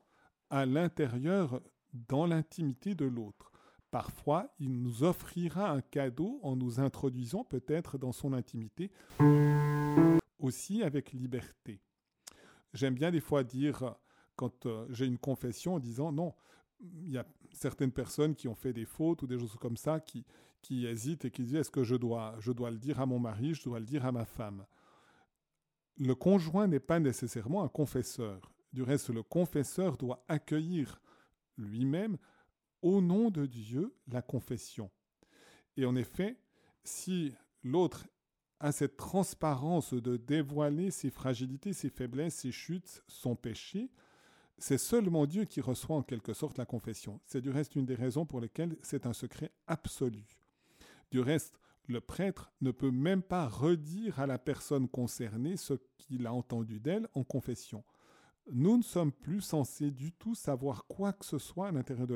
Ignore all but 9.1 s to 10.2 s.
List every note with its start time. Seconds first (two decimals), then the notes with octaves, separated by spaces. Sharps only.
9.19 D3
9.97 E3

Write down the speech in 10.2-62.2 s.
aussi avec liberté. J'aime bien des fois dire quand euh, j'ai une confession en disant non, il y a certaines personnes qui ont fait des fautes ou des choses comme ça qui, qui hésitent et qui disent est-ce que je dois, je dois le dire à mon mari, je dois le dire à ma femme? Le conjoint n'est pas nécessairement un confesseur. Du reste, le confesseur doit accueillir lui-même, au nom de Dieu, la confession. Et en effet, si l'autre a cette transparence de dévoiler ses fragilités, ses faiblesses, ses chutes, son péché, c'est seulement Dieu qui reçoit en quelque sorte la confession. C'est du reste une des raisons pour lesquelles c'est un secret absolu. Du reste, le prêtre ne peut même pas redire à la personne concernée ce qu'il a entendu d'elle en confession. Nous ne sommes plus censés du tout savoir quoi que ce soit à l'intérieur de